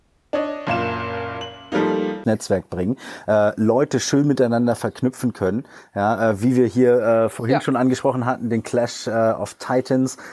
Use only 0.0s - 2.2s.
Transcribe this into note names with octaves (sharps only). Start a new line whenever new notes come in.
D4 C#5 D#5
F#1 A#2 F4 E7
F#7
F3 G3 A3 A#3 D#4